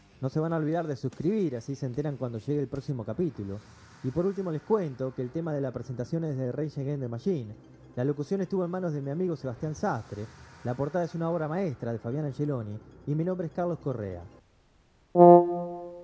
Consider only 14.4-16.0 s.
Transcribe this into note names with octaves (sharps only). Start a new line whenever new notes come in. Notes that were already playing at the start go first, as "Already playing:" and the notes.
F3